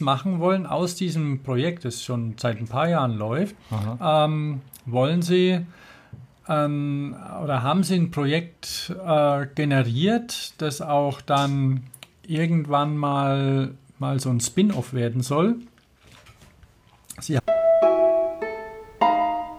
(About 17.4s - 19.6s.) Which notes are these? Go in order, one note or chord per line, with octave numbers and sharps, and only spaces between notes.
E5
E4 F#4 E5 G#5
A4
D#4 F5 A#5 B5